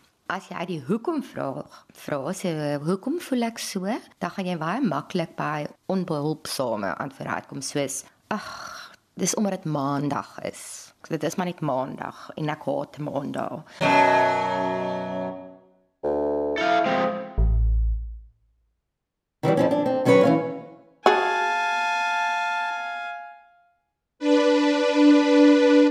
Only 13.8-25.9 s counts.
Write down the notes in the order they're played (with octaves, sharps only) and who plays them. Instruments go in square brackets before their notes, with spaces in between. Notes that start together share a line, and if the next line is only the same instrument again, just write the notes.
[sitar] F#2 B2 F#3
[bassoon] D2
[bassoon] E4 [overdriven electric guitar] A4 F5
[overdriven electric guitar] F3 G#3 [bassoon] C4
[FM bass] A1
[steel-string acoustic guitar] D#3 E3 F#3 G3
F2 F3 C#4
D4
C4
D#3 F#3 C#4 D4 B4 C#5
E3 C#4 F5
[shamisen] F#4 G#4 [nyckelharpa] F5 G#5 [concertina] A5
[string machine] D4 B4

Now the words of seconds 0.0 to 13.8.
As jy die hoekom vra, vra sy hoekom voel ek so, dan gaan jy baie maklik by onbehulpsame antwoorde kom soos ag, dis omdat dit maandag is. Dit is maar net maandag en ek haat maandag.